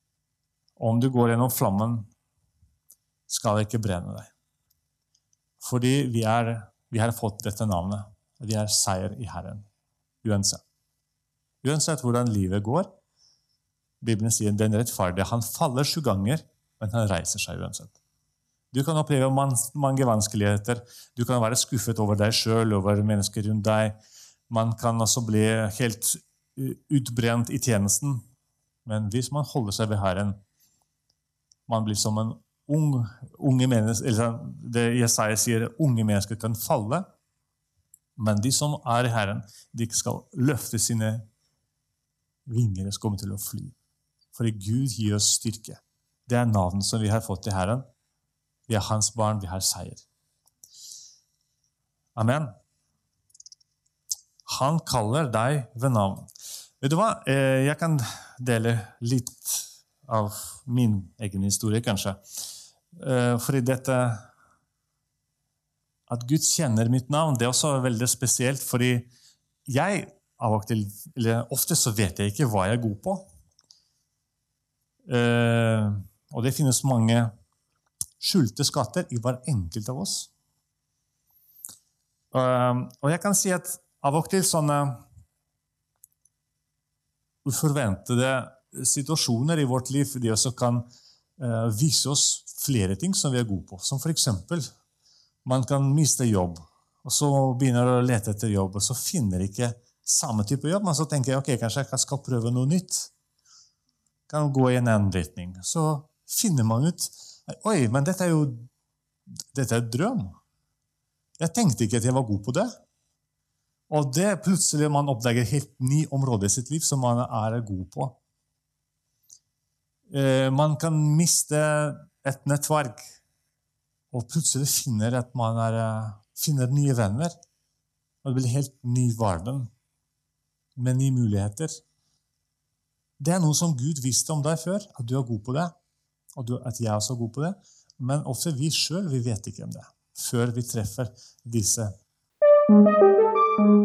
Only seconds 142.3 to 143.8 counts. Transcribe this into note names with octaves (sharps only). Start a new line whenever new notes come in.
D5
G#3
D#5
G4
A4
D6
G#3